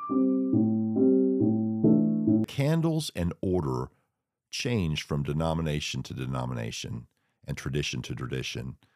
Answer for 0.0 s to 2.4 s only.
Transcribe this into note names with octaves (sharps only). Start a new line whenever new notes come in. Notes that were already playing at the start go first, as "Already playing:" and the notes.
Already playing: D6
G3 C4
A2
G3 C4
A2
E3 A3 D4
A2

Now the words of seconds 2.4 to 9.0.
candles and order change from denomination to denomination and tradition to tradition.